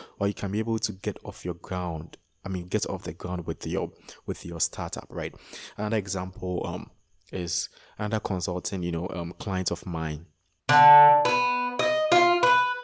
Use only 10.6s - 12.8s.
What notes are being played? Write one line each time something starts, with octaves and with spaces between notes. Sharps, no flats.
D3
B3
D#5
F4
B4